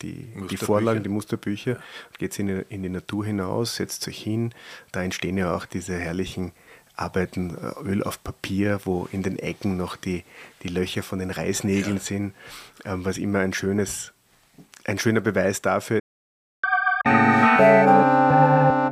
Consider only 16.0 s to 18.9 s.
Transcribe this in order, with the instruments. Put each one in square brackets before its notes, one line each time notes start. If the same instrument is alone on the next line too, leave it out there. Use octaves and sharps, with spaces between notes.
[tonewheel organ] F#5 D6 G6
[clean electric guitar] A2 C#3 [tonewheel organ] A#3 D#6 A#6 [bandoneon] F#5 G5 A5
[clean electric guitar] A3 B3
[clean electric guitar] C#3 [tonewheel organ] G3 A4 C#5 [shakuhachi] E5
[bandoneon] C4 D4 [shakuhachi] G5
[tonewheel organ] D3 C5 A5